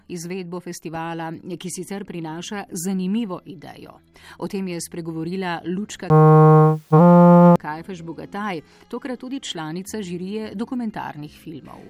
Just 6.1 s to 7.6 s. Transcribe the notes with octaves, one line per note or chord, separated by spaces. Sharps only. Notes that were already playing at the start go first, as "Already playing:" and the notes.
Already playing: D#3
D#3
F3